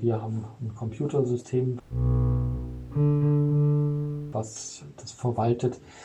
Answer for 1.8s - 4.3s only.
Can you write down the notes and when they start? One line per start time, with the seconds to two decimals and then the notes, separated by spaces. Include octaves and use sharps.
1.93 B1
2.92 D3
3.48 D3